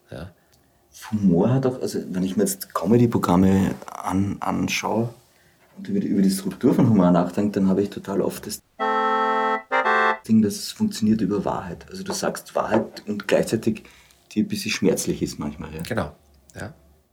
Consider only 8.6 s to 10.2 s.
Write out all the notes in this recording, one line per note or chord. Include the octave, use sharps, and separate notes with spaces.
A3 C4 E5
C4 G#4 A#4 C5 D5
A3 F#4 G4 C5 E5 A5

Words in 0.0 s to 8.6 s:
Ja. Humor hat auch, also wenn ich mir jetzt Comedy-Programme an, anschaue und über die, über die Struktur von Humor nachdenke, dann habe ich total oft das